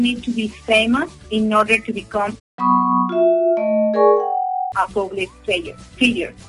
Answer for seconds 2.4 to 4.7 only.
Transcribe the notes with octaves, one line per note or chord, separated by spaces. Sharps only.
F#3 B3 B5 C#6 D#6
F4 F#4 E5
A3 D#5
G#4 A#4 D5 G#5 C#6
F#5 G5